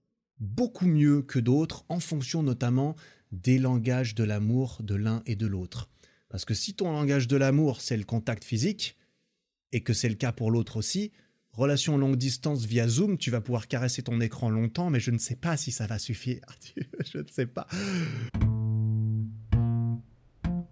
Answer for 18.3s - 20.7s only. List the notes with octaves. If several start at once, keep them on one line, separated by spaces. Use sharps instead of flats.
F#2
A2
A#2
F3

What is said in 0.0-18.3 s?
beaucoup mieux que d'autres en fonction notamment des langages de l'amour de l'un et de l'autre. Parce que si ton langage de l'amour, c'est le contact physique, et que c'est le cas pour l'autre aussi, relation longue distance via Zoom, tu vas pouvoir caresser ton écran longtemps, mais je ne sais pas si ça va suffire. je ne sais pas.